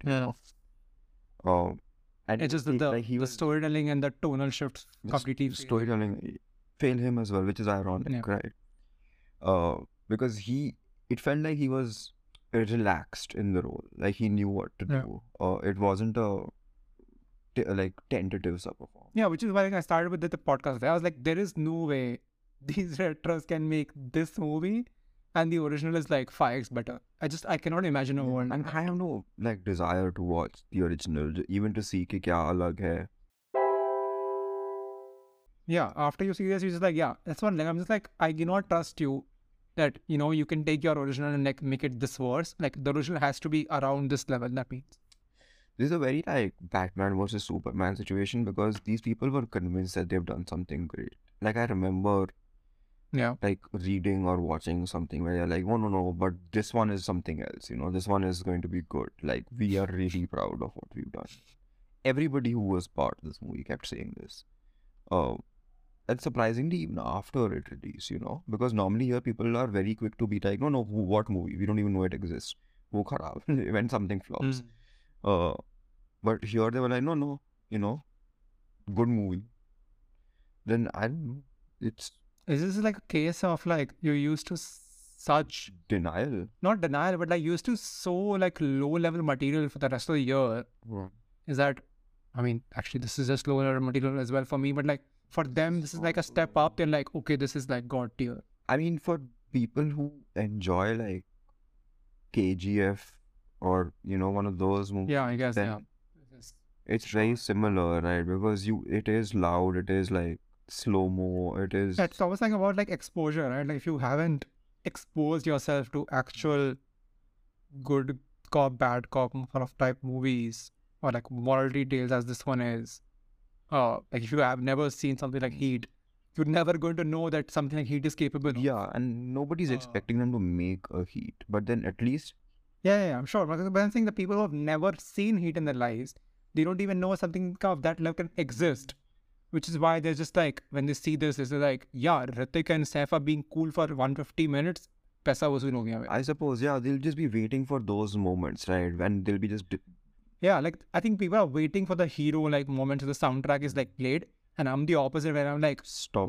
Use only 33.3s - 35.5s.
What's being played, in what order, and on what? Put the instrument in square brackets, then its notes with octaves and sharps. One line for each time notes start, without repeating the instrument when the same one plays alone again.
[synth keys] G4 C5 E5 G5 G#5 B5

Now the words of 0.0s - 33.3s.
Yeah. Um, and It's just that the, like, he the was storytelling and the tonal shifts the completely. st- storytelling failed him as well, which is ironic, Yeah. right? Uh, because he, it felt like he was relaxed in the role, like he knew what to Yeah. do. Uh, it wasn't a t- like tentative subperform. Yeah, which is why I started with the, the podcast. I was like, there is no way these retros can make this movie and the original is like 5x better. I just, I cannot imagine a world. And I have no like desire to watch the original, even to see ki kya alag hai.